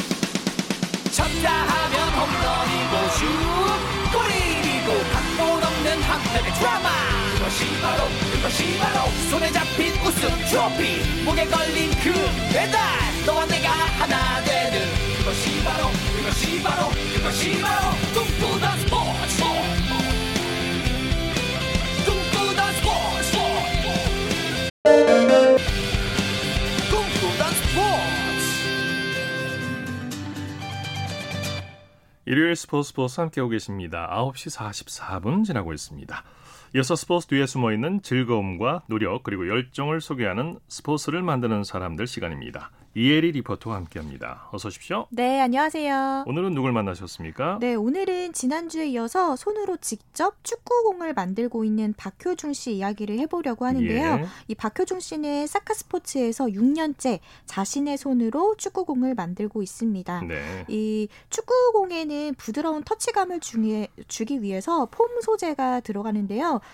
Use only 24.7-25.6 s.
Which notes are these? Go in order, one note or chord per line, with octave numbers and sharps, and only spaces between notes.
D4 A#4 D5
A#3 C5 D#5
C4 C5 D#5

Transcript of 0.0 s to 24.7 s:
쳤다 하면 홈런이고 슛 한편의 드라마. 그것이 바로 그것이 바로 손에 잡힌 우승 트로피. 목에 걸린 그 배달. 너와 내가 하나 되는 그것이 바로 그것이 바로 그것이 바로 꿈꾸던 스포츠. 꿈꾸던 스포츠.